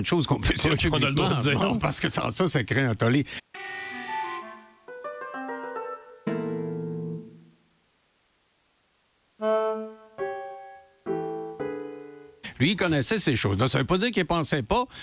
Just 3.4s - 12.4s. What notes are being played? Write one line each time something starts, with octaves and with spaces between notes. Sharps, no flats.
F#4 G4
B3
A5
F4
A3
B4
D5
C5
C4
A#4
B4
A4
E2 A#2 A3 A#3 E4
A3
G4 C#5
E3 A3 G4
D3 G#4 B4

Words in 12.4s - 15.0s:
Lui, il connaissait ces choses. Donc, ça veut pas dire qu'il ne pensait pas,